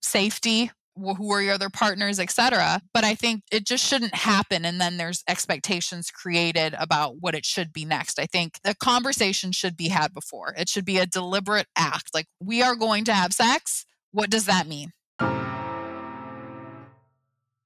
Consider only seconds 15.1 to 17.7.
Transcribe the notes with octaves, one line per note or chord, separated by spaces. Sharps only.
F#2 A2 C3 F6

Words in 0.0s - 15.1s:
safety, who are your other partners, etc. But I think it just shouldn't happen. And then there's expectations created about what it should be next. I think the conversation should be had before. It should be a deliberate act. Like, we are going to have sex. What does that mean?